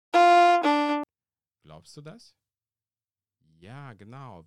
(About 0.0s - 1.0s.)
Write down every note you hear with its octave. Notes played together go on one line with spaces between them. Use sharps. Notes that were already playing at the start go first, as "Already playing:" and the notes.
F4
D4